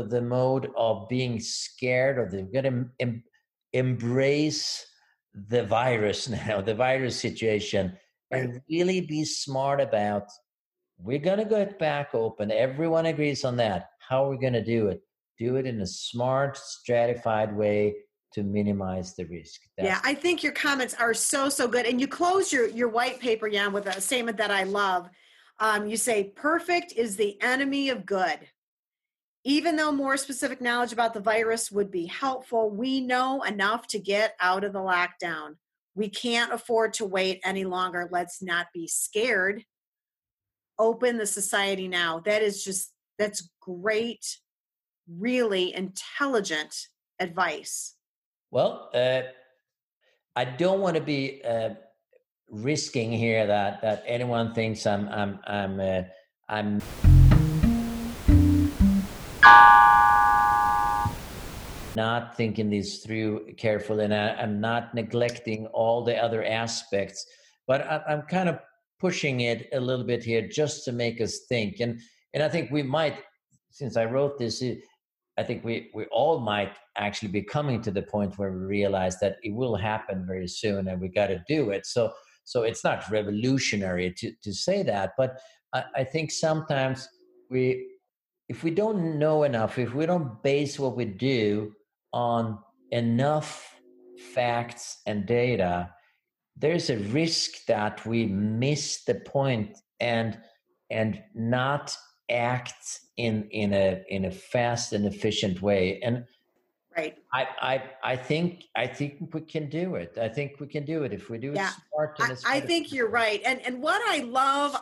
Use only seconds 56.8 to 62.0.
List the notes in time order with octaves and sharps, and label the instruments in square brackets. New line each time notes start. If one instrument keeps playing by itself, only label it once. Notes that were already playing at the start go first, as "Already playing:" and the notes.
[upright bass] F1
D#3 E3
A#3
F2 D4
G3
[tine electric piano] G#5 A#5 C6 D6 F#6 G#6